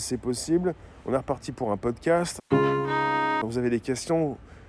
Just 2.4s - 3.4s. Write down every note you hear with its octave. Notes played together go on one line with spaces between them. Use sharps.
C#2 C#3 G#3 F4
D#4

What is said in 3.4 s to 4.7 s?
Vous avez des questions,